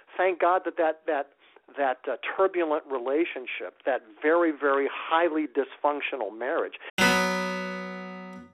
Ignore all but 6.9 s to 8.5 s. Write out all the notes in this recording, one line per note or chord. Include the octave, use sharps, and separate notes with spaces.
F#3 B3